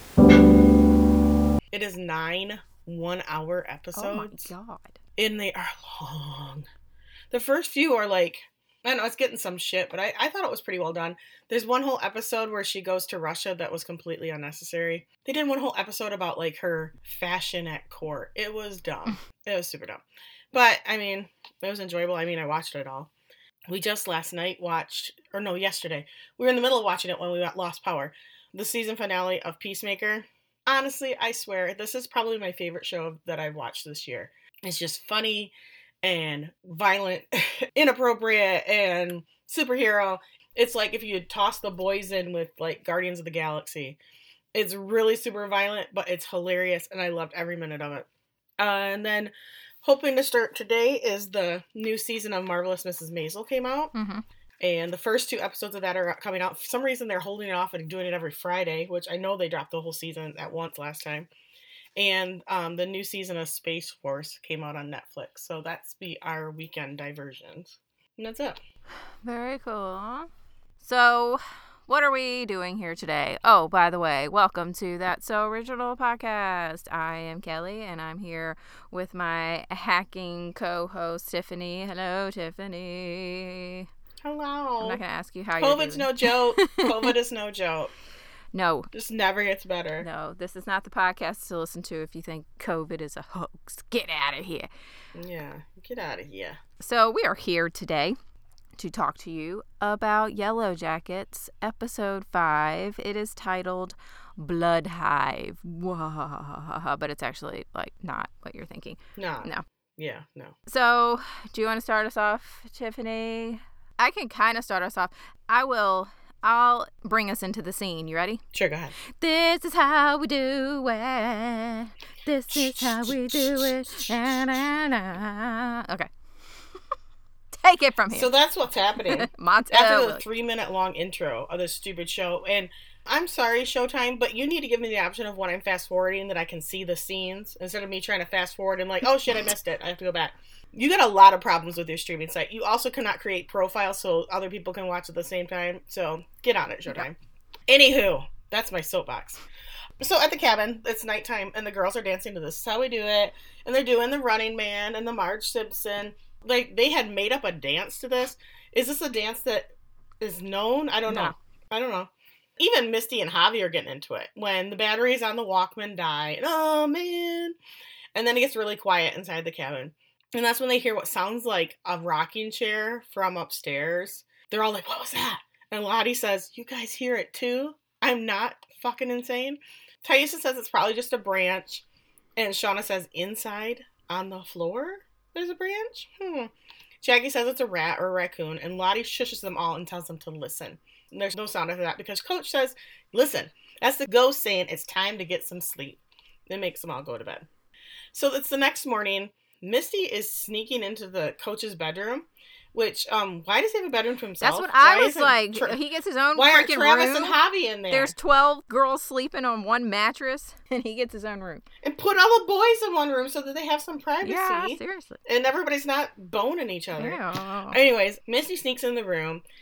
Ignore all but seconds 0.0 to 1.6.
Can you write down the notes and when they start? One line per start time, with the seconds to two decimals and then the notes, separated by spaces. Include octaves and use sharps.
0.17 D2 D3 G3 B3